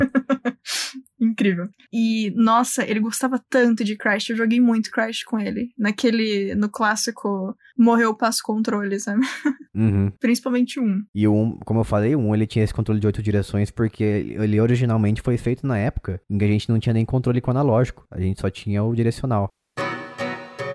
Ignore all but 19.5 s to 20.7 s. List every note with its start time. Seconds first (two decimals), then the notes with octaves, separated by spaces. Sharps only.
19.77 D#3 F#3 B3 E4
20.18 D#3 F#3 B3 E4
20.59 C#3 F#3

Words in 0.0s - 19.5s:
Incrível. E, nossa, ele gostava tanto de Crash. Eu joguei muito Crash com ele. Naquele, no clássico, morreu passo controle, sabe? Uhum. Principalmente um. E o 1, como eu falei, o 1 ele tinha esse controle de oito direções porque ele originalmente foi feito na época em que a gente não tinha nem controle com analógico, a gente só tinha o direcional.